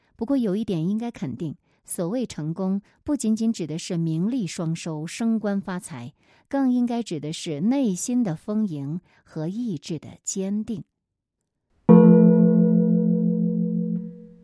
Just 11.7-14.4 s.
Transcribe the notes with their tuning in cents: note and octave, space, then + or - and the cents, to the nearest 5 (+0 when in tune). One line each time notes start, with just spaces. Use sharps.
F3 +0 A3 +0 B4 -45